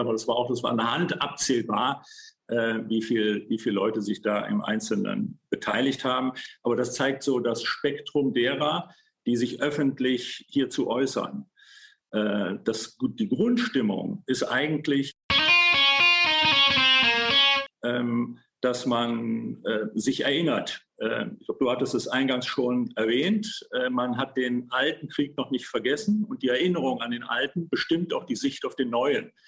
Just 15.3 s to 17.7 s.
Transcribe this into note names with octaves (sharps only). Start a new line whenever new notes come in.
C#4
D#4
F4
C#4
F4
D#4
D#4
C#4
C#4
C4
A#3
C#4